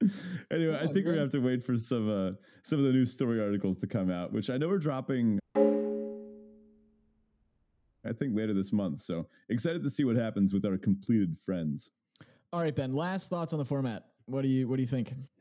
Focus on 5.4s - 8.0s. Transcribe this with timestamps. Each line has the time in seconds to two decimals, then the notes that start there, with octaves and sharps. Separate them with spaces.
5.55 A3 D4 G#4 C5 C#5 G#5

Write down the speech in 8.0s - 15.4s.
I think later this month. So excited to see what happens with our completed friends. All right, Ben. Last thoughts on the format. What do you What do you think?